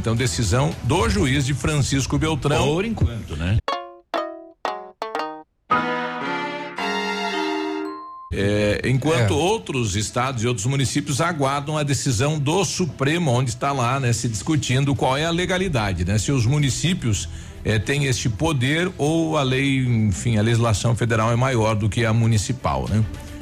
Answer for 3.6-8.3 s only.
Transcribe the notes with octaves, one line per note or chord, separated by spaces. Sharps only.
F4 C#5
E4 F#4 D#5
F#3 G#3
A3
D#3 D#4
E3 B3 D#4 D#6 F6
C#3 F3 D4
F#2 G3 G#4 F5 A5 A#5
D#4 G4
C6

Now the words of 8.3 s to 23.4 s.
É, enquanto é. outros estados e outros municípios aguardam a decisão do Supremo, onde está lá, né, se discutindo qual é a legalidade, né? Se os municípios eh, têm este poder ou a lei, enfim, a legislação federal é maior do que a municipal, né?